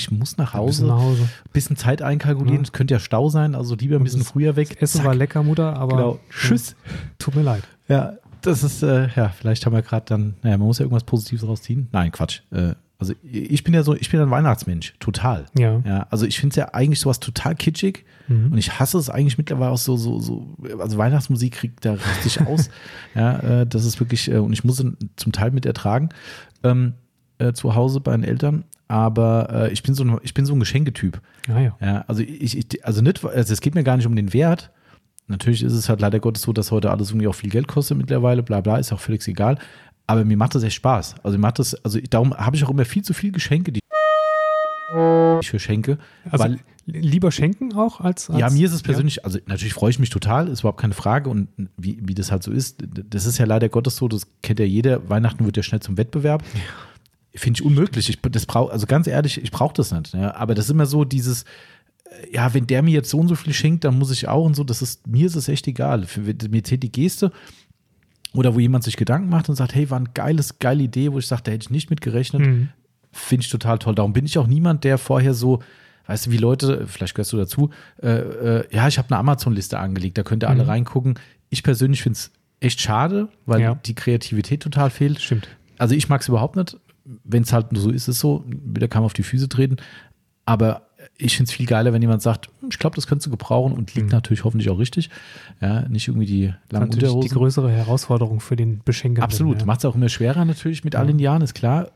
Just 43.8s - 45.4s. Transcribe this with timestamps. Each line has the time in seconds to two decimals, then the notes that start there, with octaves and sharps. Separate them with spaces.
43.93 D#5
44.91 E3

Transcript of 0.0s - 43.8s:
ich muss nach Ein bisschen Hause, nach Hause. bisschen Zeit einkalkulieren, Ja. es könnte ja Stau sein, also lieber ein bisschen früher weg. Essen Zack. war lecker, Mutter, aber Genau. Tschüss. tut mir leid. Ja, das ist, äh, ja, vielleicht haben wir gerade dann, naja, man muss ja irgendwas Positives rausziehen. Nein, Quatsch. Äh, also ich bin ja so, ich bin ein Weihnachtsmensch, total. Ja. Ja, also ich finde es ja eigentlich sowas total kitschig Mhm. und ich hasse es eigentlich mittlerweile auch so, so, so, also Weihnachtsmusik kriegt da richtig aus. Ja, äh, das ist wirklich, äh, und ich muss zum Teil mit ertragen, ähm, äh, zu Hause bei den Eltern. Aber äh, ich bin so ein, ich bin so ein Geschenketyp. Ja, ja. Ja, also ich, ich also nicht, also es geht mir gar nicht um den Wert. Natürlich ist es halt leider Gottes so, dass heute alles irgendwie auch viel Geld kostet mittlerweile, bla bla, ist auch völlig egal. Aber mir macht das echt Spaß. Also mir macht das, also darum habe ich auch immer viel zu viel Geschenke, die